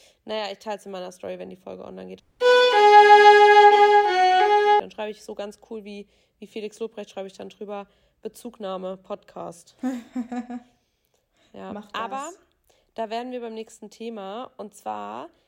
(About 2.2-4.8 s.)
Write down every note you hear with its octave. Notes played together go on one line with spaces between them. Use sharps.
B4
G#4
G#4
F#4
G#4